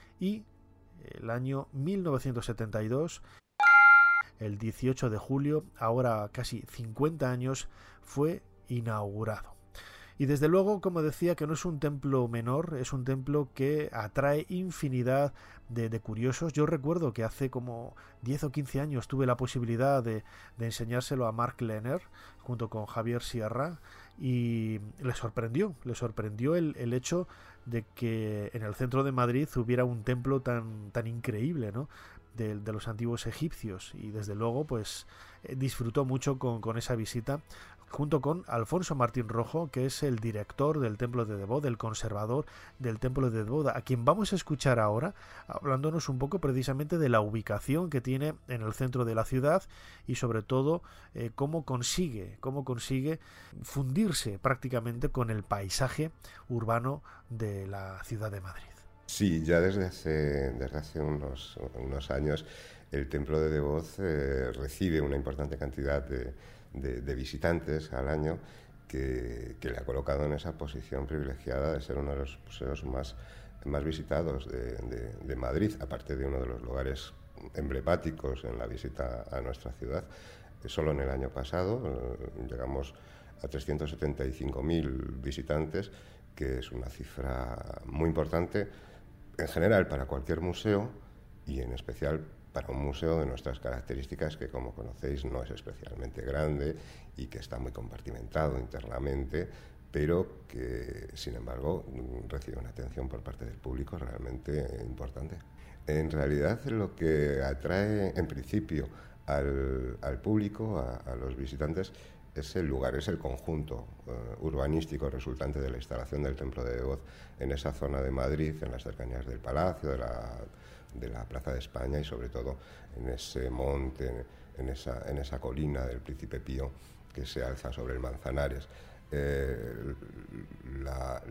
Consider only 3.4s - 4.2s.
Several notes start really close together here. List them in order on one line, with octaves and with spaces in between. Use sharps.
G#5 F6 C7